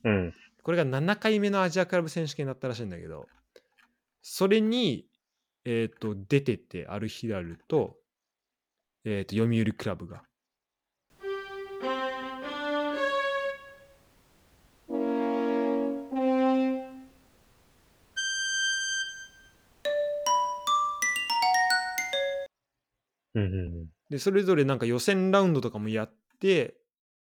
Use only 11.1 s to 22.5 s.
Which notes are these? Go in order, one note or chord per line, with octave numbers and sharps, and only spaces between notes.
G4
C4
D4
C#5
A#3 C#4 E4
C4
G6
D5
B5
D6
B6
F7
A#5
F#5
A#6
F#6
C7
C#5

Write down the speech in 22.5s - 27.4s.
うんうんうん。で、それぞれなんか予選ラウンドとかもやって、